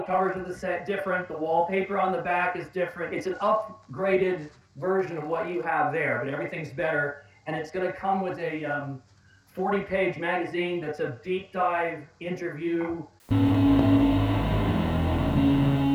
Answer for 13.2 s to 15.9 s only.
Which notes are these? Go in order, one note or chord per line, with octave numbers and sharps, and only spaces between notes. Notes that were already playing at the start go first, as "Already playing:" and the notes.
G#2 C#4
G#2
C#4
G#1
C#4
G#2
G#1 D4
G#2
G#1
G#2
E2
E1
E1
C#3
C#3 C#4
E1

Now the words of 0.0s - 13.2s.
covers are the set different. The wallpaper on the back is different. It's an upgraded version of what you have there, but everything's better. And it's going to come with a um, 40 page magazine that's a deep dive interview